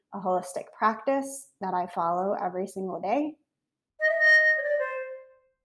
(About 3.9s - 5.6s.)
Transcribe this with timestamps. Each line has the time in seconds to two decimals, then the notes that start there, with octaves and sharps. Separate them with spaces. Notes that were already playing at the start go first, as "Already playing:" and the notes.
4.00 D#5
4.08 E5
4.18 D#5
4.57 C#5
4.63 D5
4.79 C5